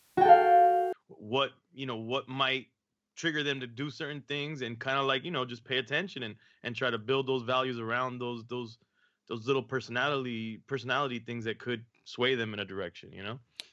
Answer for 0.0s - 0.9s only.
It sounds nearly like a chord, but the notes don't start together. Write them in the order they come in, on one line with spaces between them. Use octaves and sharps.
F#4 G5 A4 F5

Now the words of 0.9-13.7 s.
what, you know, what might trigger them to do certain things and kind of like, you know, just pay attention and and try to build those values around those those those little personality personality things that could sway them in a direction, you know?